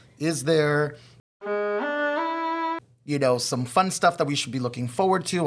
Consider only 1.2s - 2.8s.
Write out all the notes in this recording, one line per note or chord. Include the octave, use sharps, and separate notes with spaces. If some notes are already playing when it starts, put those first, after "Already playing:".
G#3
D4
E4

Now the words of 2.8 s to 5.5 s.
you know, some fun stuff that we should be looking forward to?